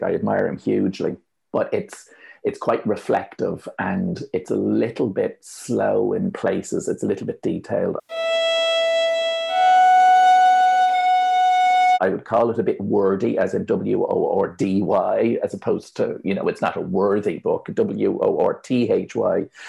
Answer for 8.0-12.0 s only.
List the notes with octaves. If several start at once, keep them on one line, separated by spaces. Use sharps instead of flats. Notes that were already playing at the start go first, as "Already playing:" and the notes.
E5
F#5
F#5